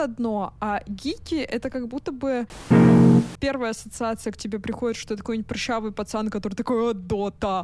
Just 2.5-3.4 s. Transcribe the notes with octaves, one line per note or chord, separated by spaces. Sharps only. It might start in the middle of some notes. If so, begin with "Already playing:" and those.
C3 F3 A#3 D#4 G#4 A#4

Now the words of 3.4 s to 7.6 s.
первая ассоциация к тебе приходит, что это какой-нибудь прыщавый пацан, который такой, «О, дота,